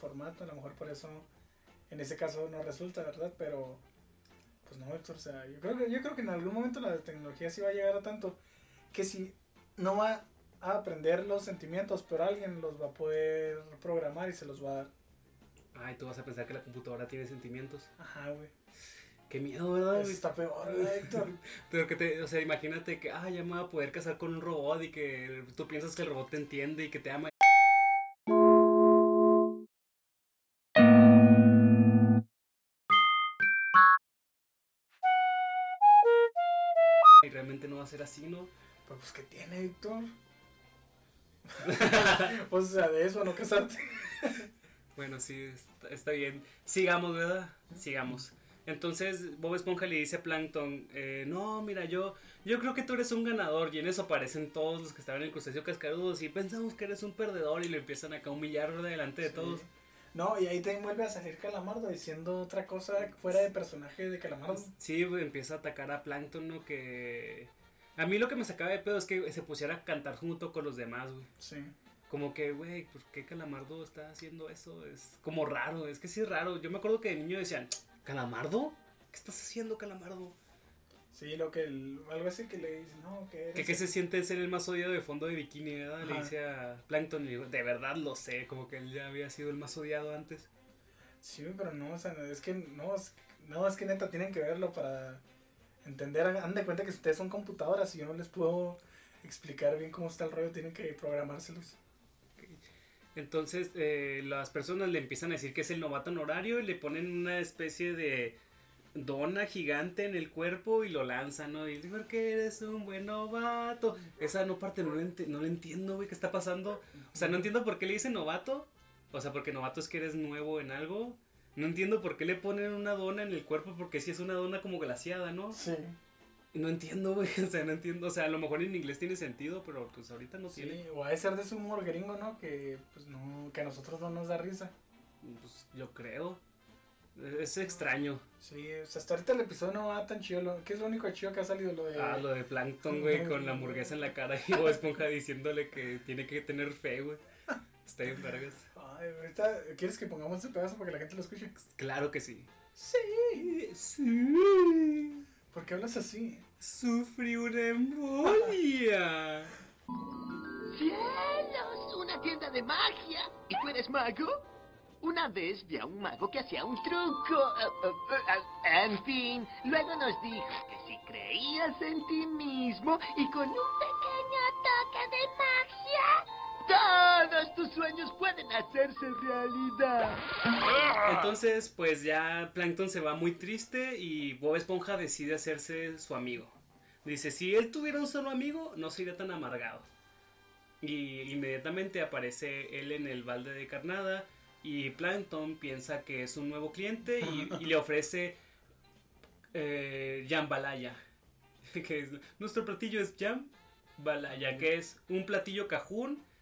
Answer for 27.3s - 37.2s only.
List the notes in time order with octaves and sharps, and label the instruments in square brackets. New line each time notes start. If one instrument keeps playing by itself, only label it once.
[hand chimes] G5 C#7
[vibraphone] A3 F4 G#4 E5 C6
[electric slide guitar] A2 A#3 B3 D#5
[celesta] D#6 C7 G7
G6 D7
C#6 E6 F#6 G#6
[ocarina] F#5
G#5
A#4
F5
E5
D#6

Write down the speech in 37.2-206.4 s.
y realmente no va a ser así, ¿no? Pero pues, ¿qué tiene, Héctor? pues, o sea, de eso, no casarte. Bueno, sí, está, bien. Sigamos, ¿verdad? Sigamos. Entonces Bob Esponja le dice a Plankton, eh, no, mira, yo, yo creo que tú eres un ganador. Y en eso aparecen todos los que estaban en el crustáceo cascarudos y pensamos que eres un perdedor y lo empiezan acá a humillar delante de Sí. todos. No, y ahí también vuelve a salir Calamardo diciendo otra cosa fuera de personaje de Calamardo. Sí, empieza a atacar a Plankton, ¿no? Que... A mí lo que me sacaba de pedo es que se pusiera a cantar junto con los demás, güey. Sí. Como que, güey, ¿por qué Calamardo está haciendo eso? Es como raro, es que sí es raro. Yo me acuerdo que de niño decían, ¿Calamardo? ¿Qué estás haciendo, Calamardo? Sí, lo que el, algo así que le dice, no, que eres ¿Qué, qué se siente ser el más odiado de fondo de bikini, verdad? Le dice a Plankton y digo, de verdad lo sé, como que él ya había sido el más odiado antes. Sí, pero no, o sea, es que no, es, no, es que neta tienen que verlo para entender. Han de cuenta que ustedes son computadoras y yo no les puedo explicar bien cómo está el rollo, tienen que programárselos. Entonces eh, las personas le empiezan a decir que es el novato honorario y le ponen una especie de dona gigante en el cuerpo y lo lanzan, ¿no? Y dice, porque eres un buen novato. Esa no parte, no la, enti- no entiendo, güey, ¿qué está pasando? O sea, no entiendo por qué le dicen novato. O sea, porque novato es que eres nuevo en algo. No entiendo por qué le ponen una dona en el cuerpo, porque si es una dona como glaciada, ¿no? Sí, No entiendo, güey, o sea, no entiendo. O sea, a lo mejor en inglés tiene sentido, pero pues ahorita no tiene. sí, o ha de ser de su humor gringo, ¿no? Que, pues, no, que a nosotros no nos da risa. Pues yo creo. Es extraño. Sí, o sea, hasta ahorita el episodio no va tan chido. Lo, ¿Qué es lo único chido que ha salido? Lo de... Ah, lo de Plankton, güey, con la hamburguesa en la cara y Bob Esponja diciéndole que tiene que tener fe, güey. Está bien, vergas. Ay, ahorita, ¿quieres que pongamos ese pedazo para que la gente lo escuche? Claro que sí. Sí. Sí. ¿Por qué hablas así? Sufrí una embolia. ¡Cielos! ¡Una tienda de magia! ¿Y tú eres mago? Una vez vi a un mago que hacía un truco. En fin, luego nos dijo que si creías en ti mismo y con un pequeño toque de magia, todos tus sueños pueden hacerse realidad. Entonces, pues ya Plankton se va muy triste y Bob Esponja decide hacerse su amigo. Dice, si él tuviera un solo amigo, no sería tan amargado. Y inmediatamente aparece él en el balde de carnada y Plankton piensa que es un nuevo cliente y, le ofrece eh, jambalaya. Que es- nuestro platillo es jambalaya, que es un platillo cajún